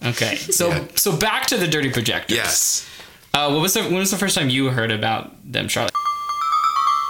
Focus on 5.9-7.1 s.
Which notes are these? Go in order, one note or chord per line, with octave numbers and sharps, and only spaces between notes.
D6
D6
D6
E6
D#6
E6
C#6
D6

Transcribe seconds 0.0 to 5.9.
Okay, so Yeah. so back to the Dirty Projectors. Yes. Uh, what was the when was the first time you heard about them, Charlotte?